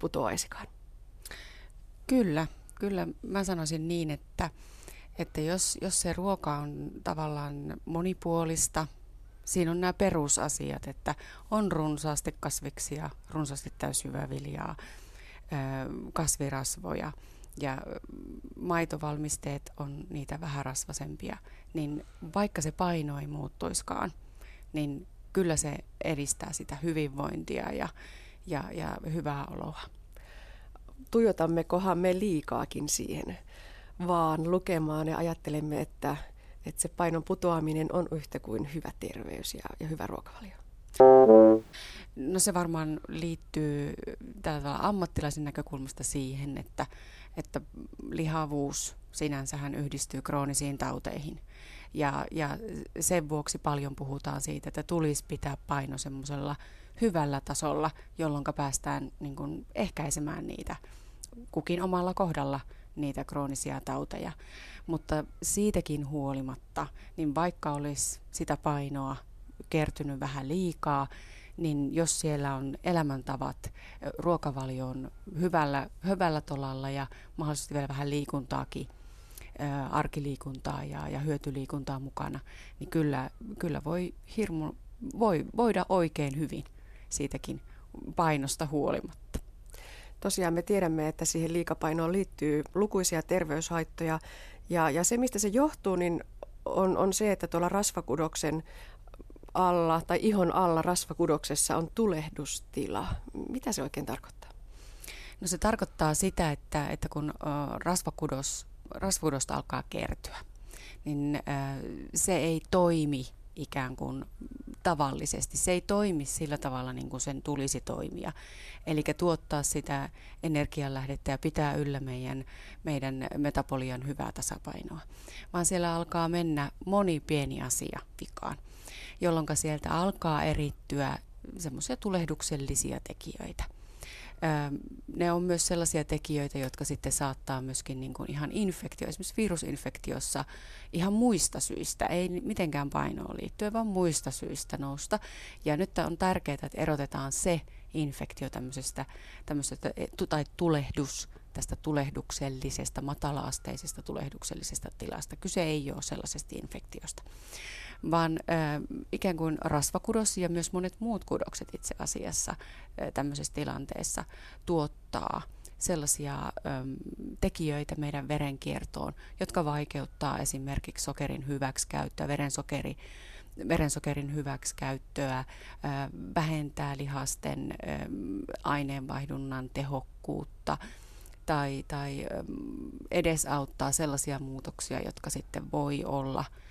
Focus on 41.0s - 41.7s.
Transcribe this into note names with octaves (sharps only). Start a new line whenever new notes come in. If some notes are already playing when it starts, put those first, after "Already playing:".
Already playing: C3
A2